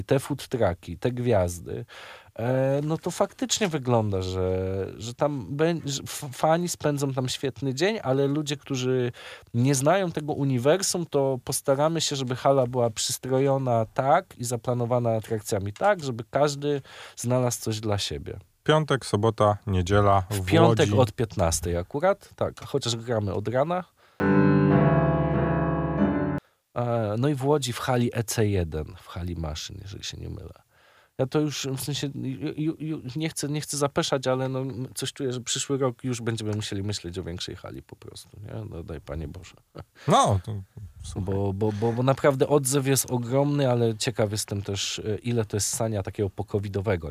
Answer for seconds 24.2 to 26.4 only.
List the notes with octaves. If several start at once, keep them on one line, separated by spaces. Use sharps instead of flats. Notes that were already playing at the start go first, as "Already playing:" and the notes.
Already playing: F#2 D3 G3 B3
D2 C#3 E3
D2 C#3 E3
F#2 D3 F#3 D4 D5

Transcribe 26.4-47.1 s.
E, No i w Łodzi w hali EC1, w hali maszyn, jeżeli się nie mylę. Ja to już w sensie ju, ju, nie, chcę, nie chcę zapeszać, ale no, coś czuję, że przyszły rok już będziemy musieli myśleć o większej hali po prostu. Nie? No daj Panie Boże. No, to, Bo, bo, bo, bo naprawdę odzew jest ogromny, ale ciekaw jestem też, e, ile to jest sania takiego pokowidowego,